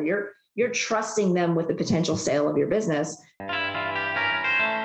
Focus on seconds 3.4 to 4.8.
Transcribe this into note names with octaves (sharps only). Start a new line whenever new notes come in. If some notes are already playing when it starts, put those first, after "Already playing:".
Already playing: G2
F4
E4
E3 F4
G4
C#4 A#4
C5
A3